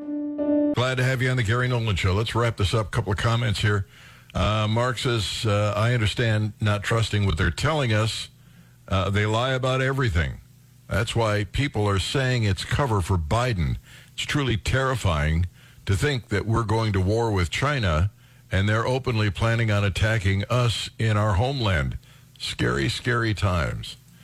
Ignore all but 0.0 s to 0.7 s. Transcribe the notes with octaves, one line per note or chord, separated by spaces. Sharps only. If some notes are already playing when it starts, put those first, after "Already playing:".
Already playing: D4
D4